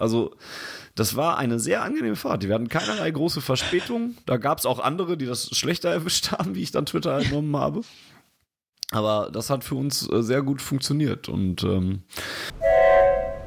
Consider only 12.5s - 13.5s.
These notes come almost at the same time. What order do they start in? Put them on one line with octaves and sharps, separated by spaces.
E5 C#5 F#5 C5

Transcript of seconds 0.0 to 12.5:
Also das war eine sehr angenehme Fahrt. Wir hatten keinerlei große Verspätung. Da gab es auch andere, die das schlechter erwischt haben, wie ich dann Twitter entnommen habe. Aber das hat für uns äh, sehr gut funktioniert und ähm,